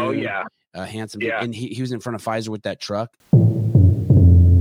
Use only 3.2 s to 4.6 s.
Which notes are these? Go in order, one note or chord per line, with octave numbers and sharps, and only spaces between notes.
A2
F#2
F#2
F2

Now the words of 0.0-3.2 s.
Oh yeah, uh, handsome. dude, Yeah. And he, he was in front of Pfizer with that truck.